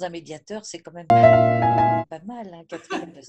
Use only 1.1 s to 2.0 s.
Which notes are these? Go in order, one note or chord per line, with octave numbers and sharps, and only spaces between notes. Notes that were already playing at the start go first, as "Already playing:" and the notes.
Already playing: A#2 F5
E5
F5
G#5
G#5